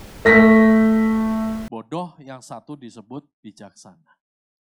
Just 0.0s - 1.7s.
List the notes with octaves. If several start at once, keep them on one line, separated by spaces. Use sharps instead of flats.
A3 A#6 B6